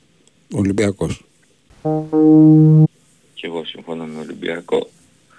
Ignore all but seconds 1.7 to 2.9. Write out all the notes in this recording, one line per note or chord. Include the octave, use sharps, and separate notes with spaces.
D#3
D#3